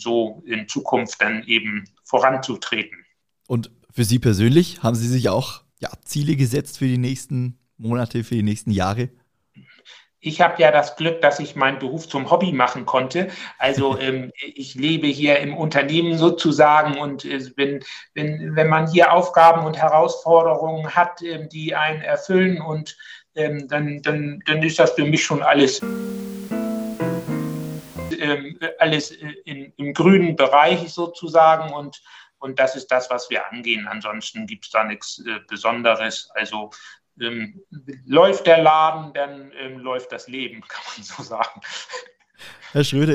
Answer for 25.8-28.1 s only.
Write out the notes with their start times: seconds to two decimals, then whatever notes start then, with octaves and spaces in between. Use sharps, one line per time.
25.82 G3 A#3
26.51 A3 B3 E4
27.00 C3 F3 D#4 E4 B4
27.27 D#3 A#3 C4 D#4
27.96 E2 C5